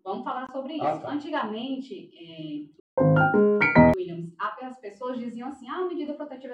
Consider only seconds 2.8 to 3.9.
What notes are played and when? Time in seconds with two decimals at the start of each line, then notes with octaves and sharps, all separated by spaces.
2.97 G#1 C5
3.16 G5 F6
3.34 G#3
3.61 F6 B6 C#7 D7
3.75 E2 B2 D#5 A#5 B6